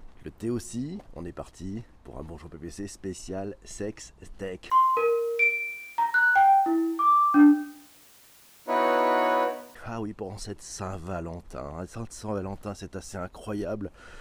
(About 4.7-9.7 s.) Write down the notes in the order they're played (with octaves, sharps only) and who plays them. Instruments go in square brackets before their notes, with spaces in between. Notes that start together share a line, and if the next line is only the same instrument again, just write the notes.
[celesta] C6
A#4
D7
A#5
F#6
G5
E4
D6
D4
[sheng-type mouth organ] B3 D#4 E4 F#4 B4 C#5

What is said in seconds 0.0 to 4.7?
le thé aussi, on est parti pour un bonjour PPC spécial sex tech.